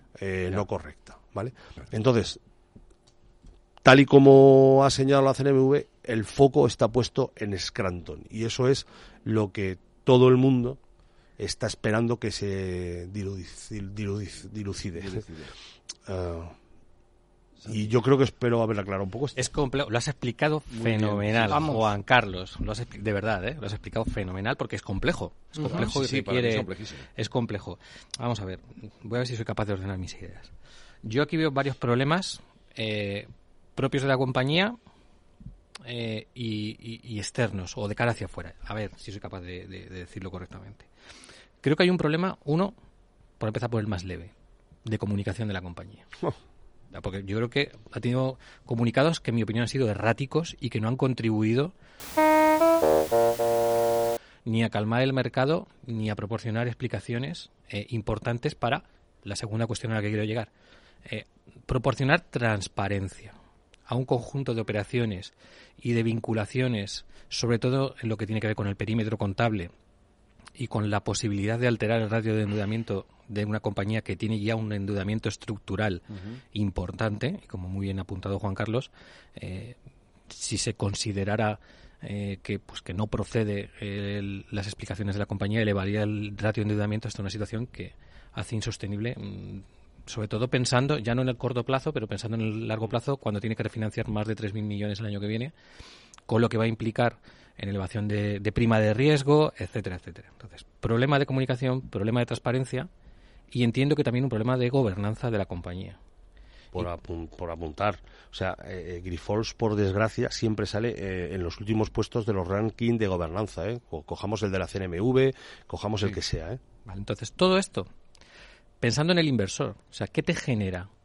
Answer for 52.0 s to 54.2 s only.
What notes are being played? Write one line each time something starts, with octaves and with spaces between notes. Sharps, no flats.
D#4
E4
D#2
A#2
A#2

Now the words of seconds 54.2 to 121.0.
ni a calmar el mercado ni a proporcionar explicaciones eh, importantes para la segunda cuestión a la que quiero llegar. Eh, proporcionar transparencia a un conjunto de operaciones y de vinculaciones, sobre todo en lo que tiene que ver con el perímetro contable y con la posibilidad de alterar el radio de endeudamiento de una compañía que tiene ya un endeudamiento estructural uh -huh. importante, y como muy bien ha apuntado Juan Carlos, eh, si se considerara eh, que pues que no procede el, las explicaciones de la compañía, elevaría el ratio de endeudamiento hasta una situación que hace insostenible, mmm, sobre todo pensando, ya no en el corto plazo, pero pensando en el largo plazo, cuando tiene que refinanciar más de 3.000 millones el año que viene, con lo que va a implicar en elevación de, de prima de riesgo, etcétera, etcétera. Entonces, problema de comunicación, problema de transparencia, y entiendo que también un problema de gobernanza de la compañía. Por, apun por apuntar, o sea, eh, Grifols, por desgracia, siempre sale eh, en los últimos puestos de los rankings de gobernanza. ¿eh? Co cojamos el de la CNMV, cojamos sí. el que sea. ¿eh? Vale, entonces, todo esto, pensando en el inversor, o sea, ¿qué te genera